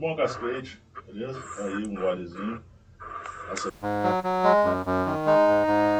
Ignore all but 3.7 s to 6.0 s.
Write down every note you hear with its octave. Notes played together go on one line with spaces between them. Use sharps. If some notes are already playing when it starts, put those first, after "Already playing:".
G#2
F#3
F#3
G#3
F#2
F#2
D#3
G#3 D#4
G#2
G#2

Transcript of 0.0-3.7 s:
bom, Cascade? Beleza? Aí um golezinho. Essa